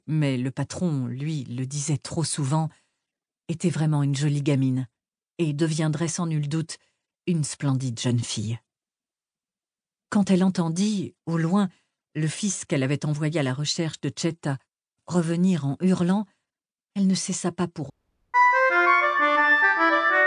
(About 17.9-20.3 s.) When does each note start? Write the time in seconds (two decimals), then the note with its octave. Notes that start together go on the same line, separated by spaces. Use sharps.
18.35 B5
18.54 C5
18.71 F4
18.87 C#6
19.02 D5
19.21 D4
19.37 A5
19.63 G4
19.78 E4
19.91 D5
20.12 F#4